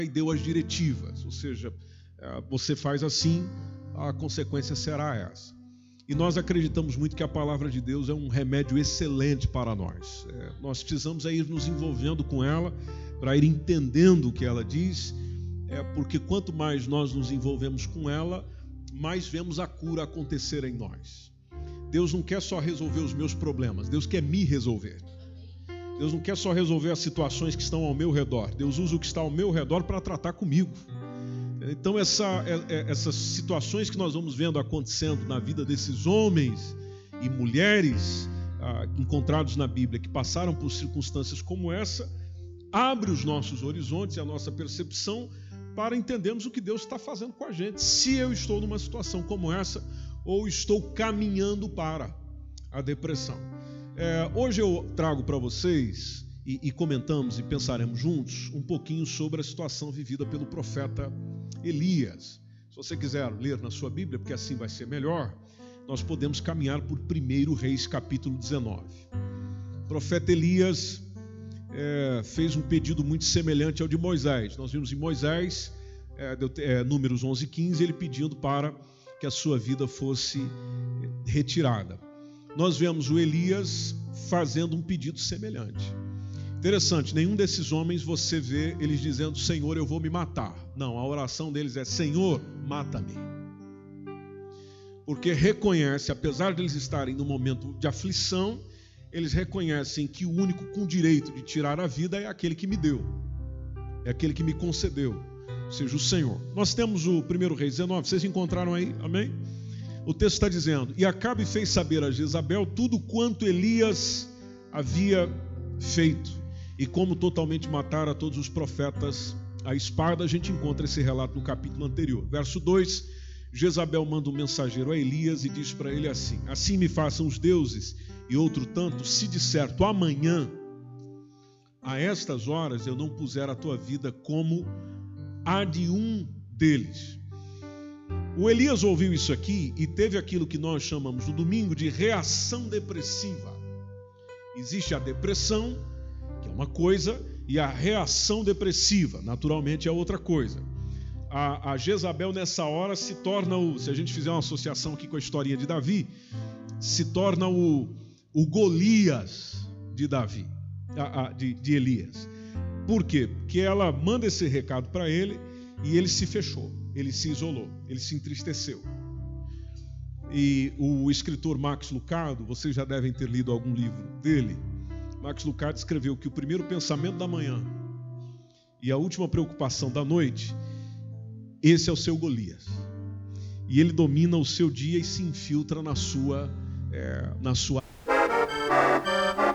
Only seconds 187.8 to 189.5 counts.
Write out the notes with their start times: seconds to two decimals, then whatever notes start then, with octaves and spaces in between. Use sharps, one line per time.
188.08 C#4 E4 G#4 A#4 C5
188.28 D3 G3 A#3 A4 A#4
188.48 D3 A4 G6
188.69 C#3 B3 D4 E4 F#4 G4
189.05 F#3 G3 D5 G6
189.37 B2 G#3 C#4 D4 F4 G4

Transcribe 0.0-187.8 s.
e deu as diretivas, ou seja, é, você faz assim, a consequência será essa. E nós acreditamos muito que a palavra de Deus é um remédio excelente para nós. É, nós precisamos ir nos envolvendo com ela, para ir entendendo o que ela diz, é, porque quanto mais nós nos envolvemos com ela, mais vemos a cura acontecer em nós. Deus não quer só resolver os meus problemas, Deus quer me resolver. Deus não quer só resolver as situações que estão ao meu redor. Deus usa o que está ao meu redor para tratar comigo. Então, essa, é, é, essas situações que nós vamos vendo acontecendo na vida desses homens e mulheres ah, encontrados na Bíblia que passaram por circunstâncias como essa, abre os nossos horizontes e a nossa percepção para entendermos o que Deus está fazendo com a gente. Se eu estou numa situação como essa ou estou caminhando para a depressão. É, hoje eu trago para vocês e, e, comentamos e pensaremos juntos um pouquinho sobre a situação vivida pelo profeta Elias. Se você quiser ler na sua Bíblia, porque assim vai ser melhor, nós podemos caminhar por 1 Reis capítulo 19. O profeta Elias é, fez um pedido muito semelhante ao de Moisés. Nós vimos em Moisés, é, é, números 11 e 15, ele pedindo para que a sua vida fosse retirada. Nós vemos o Elias fazendo um pedido semelhante. Interessante, nenhum desses homens você vê eles dizendo: Senhor, eu vou me matar. Não, a oração deles é: Senhor, mata-me. Porque reconhece, apesar de eles estarem no momento de aflição, eles reconhecem que o único com direito de tirar a vida é aquele que me deu, é aquele que me concedeu, seja o Senhor. Nós temos o 1 Reis 19, vocês encontraram aí? Amém? O texto está dizendo: E Acabe fez saber a Jezabel tudo quanto Elias havia feito e como totalmente matar a todos os profetas a espada, a gente encontra esse relato no capítulo anterior. Verso 2: Jezabel manda um mensageiro a Elias e diz para ele assim: Assim me façam os deuses, e outro tanto, se de certo amanhã, a estas horas, eu não puser a tua vida como a de um deles. O Elias ouviu isso aqui e teve aquilo que nós chamamos no domingo de reação depressiva. Existe a depressão, que é uma coisa, e a reação depressiva, naturalmente, é outra coisa. A, a Jezabel, nessa hora, se torna o. Se a gente fizer uma associação aqui com a historinha de Davi, se torna o, o Golias de Davi, a, a, de, de Elias. Por quê? Porque ela manda esse recado para ele e ele se fechou, ele se isolou, ele se entristeceu. E o escritor Max Lucado, vocês já devem ter lido algum livro dele, Max Lucado escreveu que o primeiro pensamento da manhã e a última preocupação da noite, esse é o seu Golias. E ele domina o seu dia e se infiltra na sua, é, na sua